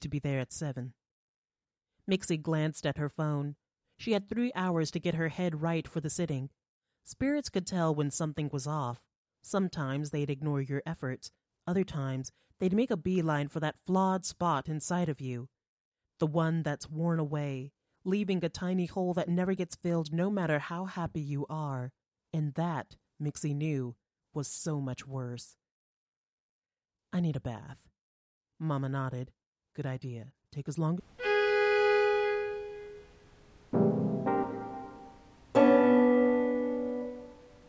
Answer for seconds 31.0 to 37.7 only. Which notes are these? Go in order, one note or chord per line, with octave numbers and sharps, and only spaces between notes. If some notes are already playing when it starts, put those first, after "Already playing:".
G#4 B4
A2 C3 E3 G3 G#3 A#3
C4 D4 G4 A#4 C5
B3 C#4 D4